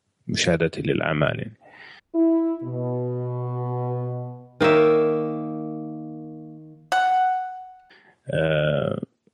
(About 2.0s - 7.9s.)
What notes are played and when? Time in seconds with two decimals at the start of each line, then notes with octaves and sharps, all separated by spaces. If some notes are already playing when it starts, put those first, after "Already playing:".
2.14 E4
2.64 B2
4.60 D#3 A#3 C#5 E5
6.92 F#5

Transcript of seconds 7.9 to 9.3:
آه،